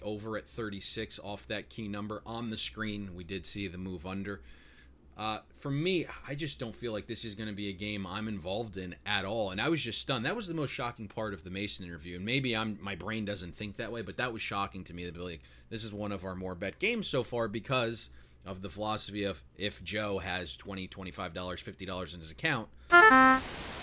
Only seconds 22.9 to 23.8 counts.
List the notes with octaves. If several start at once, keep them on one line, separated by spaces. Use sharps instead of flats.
F4
A4
C4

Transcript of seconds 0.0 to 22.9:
over at 36 off that key number on the screen. We did see the move under. Uh, for me, I just don't feel like this is going to be a game I'm involved in at all. And I was just stunned. That was the most shocking part of the Mason interview. And maybe I'm my brain doesn't think that way, but that was shocking to me. That like this is one of our more bet games so far because of the philosophy of if Joe has 20 $25, $50 in his account,